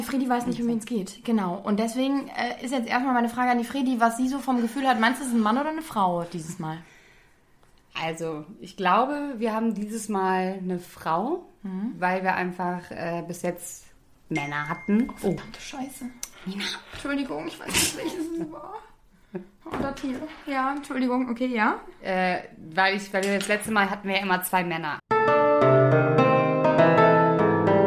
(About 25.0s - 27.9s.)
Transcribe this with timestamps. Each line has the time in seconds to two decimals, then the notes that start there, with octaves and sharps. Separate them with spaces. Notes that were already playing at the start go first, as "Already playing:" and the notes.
25.11 A4
25.28 D4
25.61 C3
25.91 D#3
26.18 C4
26.64 D#4
26.78 E3
26.97 A4
27.39 G#2
27.67 G3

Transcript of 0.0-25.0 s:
die Fredi weiß nicht, um wen es geht. Genau. Und deswegen äh, ist jetzt erstmal meine Frage an die Fredi, was sie so vom Gefühl hat. Meinst du, es ist ein Mann oder eine Frau dieses Mal? Also, ich glaube, wir haben dieses Mal eine Frau, weil wir einfach äh, bis jetzt Männer hatten. Oh, Verdammte Scheiße. Nina. Entschuldigung, ich weiß nicht, welches es war. Oder Tier. Ja, Entschuldigung, okay, ja. äh, weil ich, weil wir das letzte Mal hatten wir ja immer zwei Männer.